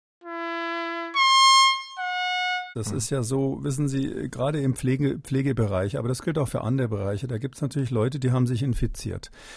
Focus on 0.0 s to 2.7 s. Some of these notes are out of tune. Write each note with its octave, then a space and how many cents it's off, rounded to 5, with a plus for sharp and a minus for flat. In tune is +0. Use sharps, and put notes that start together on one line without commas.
E4 +30
C6 +35
F#5 -30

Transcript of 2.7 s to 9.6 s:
Das mhm. ist ja so, wissen Sie, gerade im Pflege, Pflegebereich, aber das gilt auch für andere Bereiche, da gibt es natürlich Leute, die haben sich infiziert.